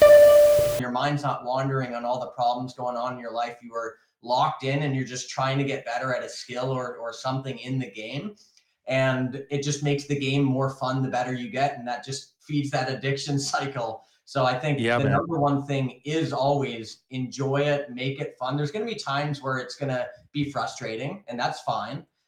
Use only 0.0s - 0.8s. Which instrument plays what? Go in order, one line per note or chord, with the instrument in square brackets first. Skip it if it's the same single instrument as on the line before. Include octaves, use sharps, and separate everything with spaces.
[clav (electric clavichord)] D5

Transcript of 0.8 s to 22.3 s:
Your mind's not wandering on all the problems going on in your life. You are locked in and you're just trying to get better at a skill or or something in the game. And it just makes the game more fun the better you get. And that just feeds that addiction cycle. So I think Yeah, the man. number one thing is always enjoy it, make it fun. There's going to be times where it's going to be frustrating, and that's fine.